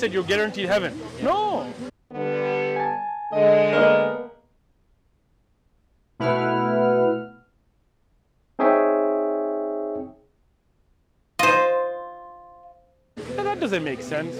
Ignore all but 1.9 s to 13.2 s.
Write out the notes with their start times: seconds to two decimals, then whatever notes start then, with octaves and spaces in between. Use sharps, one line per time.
2.12 D3 G3 B3
2.76 G#5 A5
3.33 D3 G#3 D#5
3.73 A#3 B3 A#4 D#5
6.19 B2 A3 E4 B4 F#5 F6
8.59 C4 D#4 G#4 C#5 E5 G5
11.39 F4 C5 D#5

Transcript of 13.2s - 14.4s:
that doesn't make sense,